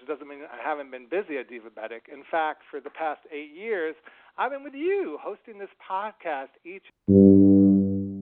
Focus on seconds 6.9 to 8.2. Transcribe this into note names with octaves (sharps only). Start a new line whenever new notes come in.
G2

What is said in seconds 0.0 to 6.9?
it doesn't mean I haven't been busy at Divabetic. In fact, for the past eight years, I've been with you hosting this podcast each